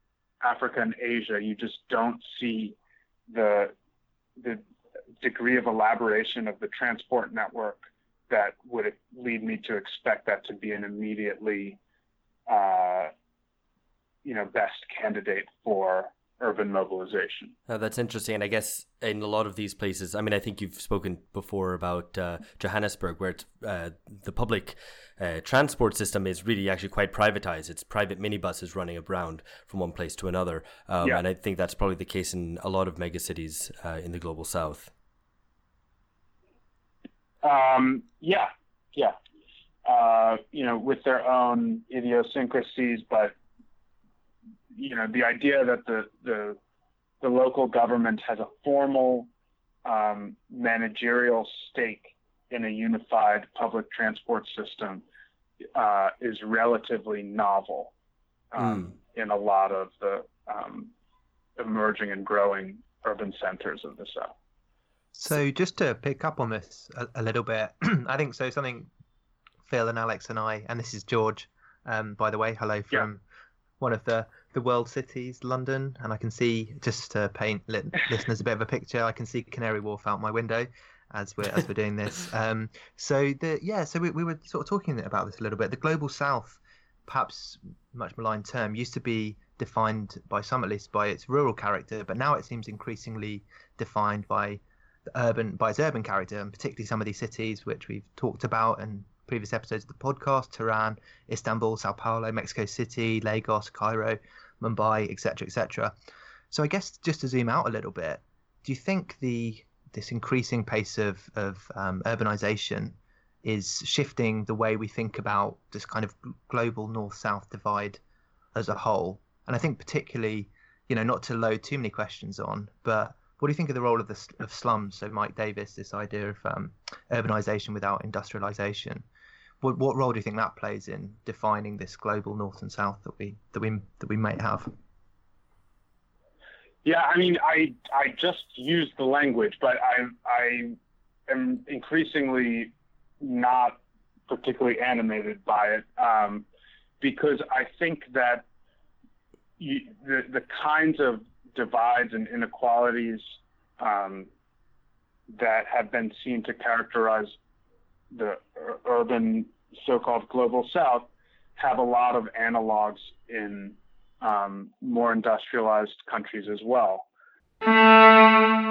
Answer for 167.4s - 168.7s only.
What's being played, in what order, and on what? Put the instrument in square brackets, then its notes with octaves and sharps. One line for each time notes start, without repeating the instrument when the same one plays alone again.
[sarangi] A3